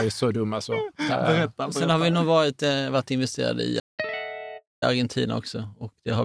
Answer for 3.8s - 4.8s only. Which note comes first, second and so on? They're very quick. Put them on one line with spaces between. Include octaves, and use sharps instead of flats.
D#5 A4 E5 F#5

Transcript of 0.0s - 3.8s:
ju så dum alltså. Berätta, Sen har vi nog varit, eh, varit investerade i